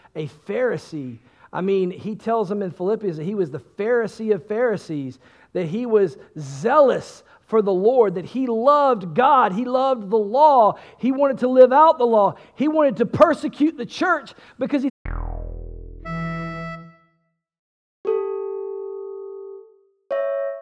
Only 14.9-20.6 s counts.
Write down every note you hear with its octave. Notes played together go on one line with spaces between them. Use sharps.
E1
E3 E5
G4 A4
C#5 E5